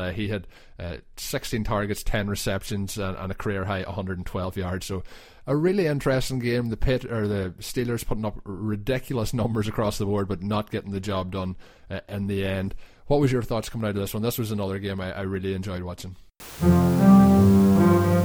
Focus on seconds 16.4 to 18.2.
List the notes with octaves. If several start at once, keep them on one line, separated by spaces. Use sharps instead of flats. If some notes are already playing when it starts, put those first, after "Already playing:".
F2 C3 F3
G3
G2
F3